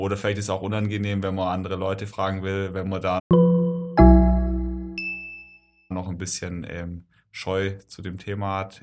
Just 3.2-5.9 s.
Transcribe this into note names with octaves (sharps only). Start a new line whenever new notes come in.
F3 B4
B1 F#3 E4 E5 G#5
E7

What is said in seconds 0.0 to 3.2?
Oder vielleicht ist es auch unangenehm, wenn man andere Leute fragen will, wenn man da